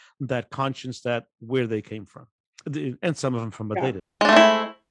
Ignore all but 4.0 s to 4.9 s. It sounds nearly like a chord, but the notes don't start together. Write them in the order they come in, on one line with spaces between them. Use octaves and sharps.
G#3 D4 A3 C4 E4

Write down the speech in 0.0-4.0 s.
that conscience that where they came from? And some of them from Madeira yeah.